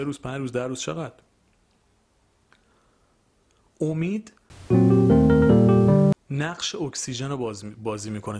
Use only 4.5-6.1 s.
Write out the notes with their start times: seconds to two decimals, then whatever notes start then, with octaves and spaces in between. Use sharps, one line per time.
4.70 A#2 F#3 C4 F#4
4.90 G4
5.10 D#2 D#3 A3 C4 A#4
5.30 A#4
5.42 A#4
5.49 A#2 G3 A#3 A4
5.69 G4
5.88 D3 G3